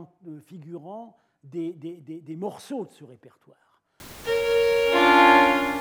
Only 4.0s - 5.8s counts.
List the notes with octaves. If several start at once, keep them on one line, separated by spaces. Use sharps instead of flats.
A#4 C#5
C#4 D4 F4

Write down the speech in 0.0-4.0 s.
figurant des, des, des, morceaux de ce répertoire.